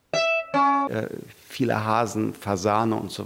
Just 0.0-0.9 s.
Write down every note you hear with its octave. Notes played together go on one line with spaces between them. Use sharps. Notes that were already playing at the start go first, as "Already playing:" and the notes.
E5
C#4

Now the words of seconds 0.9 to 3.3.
Äh, viele Hasen, Fasane und so